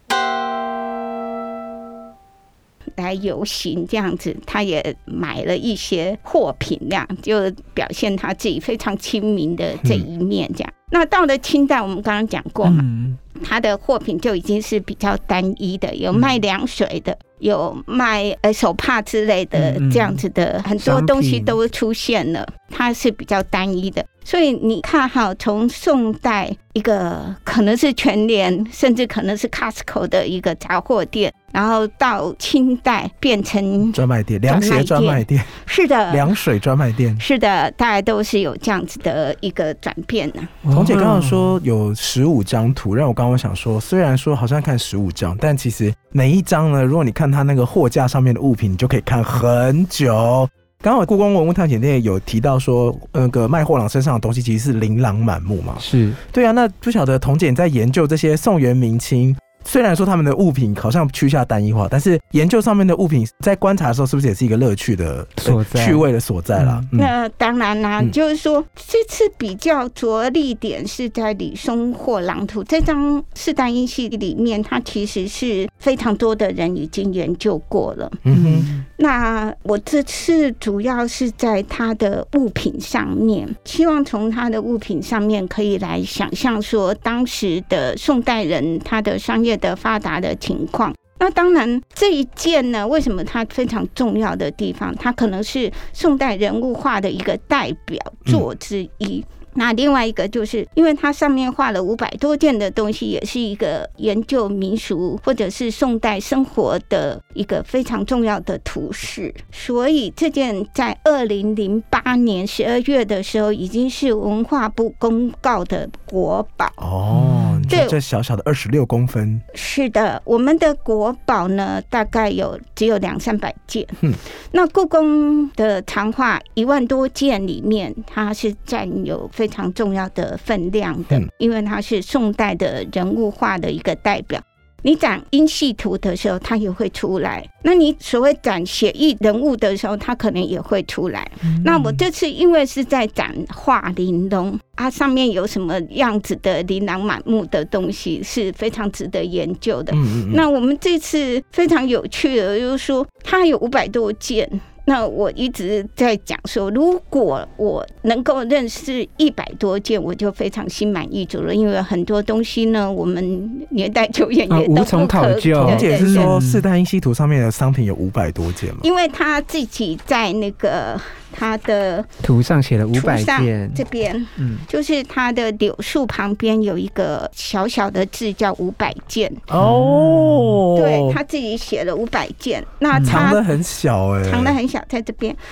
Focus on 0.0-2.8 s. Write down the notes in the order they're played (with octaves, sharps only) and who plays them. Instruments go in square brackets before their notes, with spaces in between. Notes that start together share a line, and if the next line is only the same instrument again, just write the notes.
[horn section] A#3 E5 [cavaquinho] G4 C5 F#5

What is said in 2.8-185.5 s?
来游行，这样子，他也买了一些货品，这样就表现他自己非常亲民的这一面。这样，那到了清代，我们刚刚讲过嘛，嗯。它的货品就已经是比较单一的，有卖凉水的，有卖呃手帕之类的这样子的，很多东西都出现了，它是比较单一的。所以你看哈，从宋代一个可能是全联，甚至可能是 Costco 的一个杂货店，然后到清代变成专卖店、凉鞋专卖店、是的，凉水专卖店。是的，大概都是有这样子的一个转变呢。彤姐刚刚说有十五张图，让我刚刚想说，虽然说好像看十五张，但其实每一张呢，如果你看它那个货架上面的物品，你就可以看很久。刚好故宫文物探险店有提到说，那个卖货郎身上的东西其实是琳琅满目嘛。是对啊，那不晓得童姐在研究这些宋元明清虽然说他们的物品好像趋向单一化，但是研究上面的物品在观察的时候，是不是也是一个乐趣的所在趣味的所在啦？嗯那当然啦、嗯就是说这次比较着力点是在李松或狼图这张四单音系里面，它其实是非常多的人已经研究过了。嗯哼，那我这次主要是在他的物品上面，希望从他的物品上面可以来想象说当时的宋代人他的商业的发达的情况。那当然，这一件呢，为什么它非常重要的地方？它可能是宋代人物画的一个代表作之一。那另外一个就是，因为它上面画了五百多件的东西，也是一个研究民俗或者是宋代生活的一个非常重要的图示，所以这件在二零零八年十二月的时候，已经是文化部公告的国宝。哦，对这小小的二十六公分，是的，我们的国宝呢，大概有只有两三百件。嗯，那故宫的藏画一万多件里面，它是占有非常重要的分量的，嗯因为它是宋代的人物画的一个代表。你展音系图的时候，它也会出来；那你所谓展写意人物的时候，它可能也会出来。那我这次因为是在展画玲珑，它上面有什么样子的琳琅满目的东西，是非常值得研究的。嗯嗯嗯，那我们这次非常有趣的，就是说它有五百多件。那我一直在讲说，如果我能够认识一百多件，我就非常心满意足了。因为很多东西呢，我们年代久远啊也都无从考究彤姐是说四大音系图上面的商品有五百多件吗？因为他自己在那个他的图上写了五百件，这边，嗯，就是他的柳树旁边有一个小小的字叫五百件，哦，对他自己写了五百件。那藏的很小哎，藏的很小，在这边。